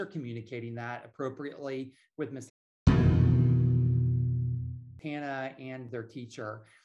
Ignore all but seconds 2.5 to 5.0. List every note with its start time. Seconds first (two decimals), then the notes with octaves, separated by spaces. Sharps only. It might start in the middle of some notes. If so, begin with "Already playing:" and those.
2.87 F2 B2 D#3 E3